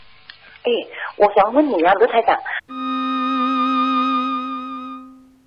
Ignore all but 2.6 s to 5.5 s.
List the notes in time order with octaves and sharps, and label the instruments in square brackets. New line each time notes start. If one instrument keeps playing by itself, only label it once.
[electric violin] C4 D#6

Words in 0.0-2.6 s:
哎，我想问你啊，卢台长，